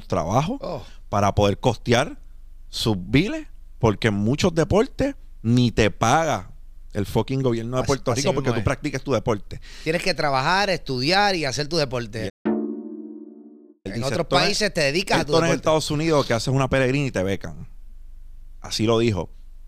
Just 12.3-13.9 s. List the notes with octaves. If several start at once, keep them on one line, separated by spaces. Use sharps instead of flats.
A3 A#3 D4 D#4 F4 F#4